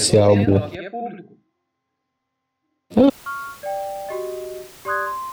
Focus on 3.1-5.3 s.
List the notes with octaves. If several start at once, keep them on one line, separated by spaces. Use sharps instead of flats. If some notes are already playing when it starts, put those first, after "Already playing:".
C#6 F6
D5 G5
F#4 G4 D#5
G4 D5 C6 D#6 F#6 G#6
C6